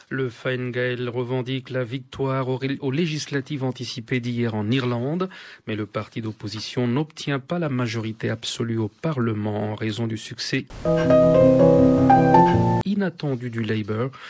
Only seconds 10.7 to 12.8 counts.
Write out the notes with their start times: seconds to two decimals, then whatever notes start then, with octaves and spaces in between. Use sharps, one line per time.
10.85 E3 D#5
11.04 C3
11.10 D#5
11.22 E3
11.34 C5
11.40 C3
11.59 E3 C#5
11.78 C3
11.97 C3
12.10 G5
12.16 E3
12.34 F3 A5
12.53 A#2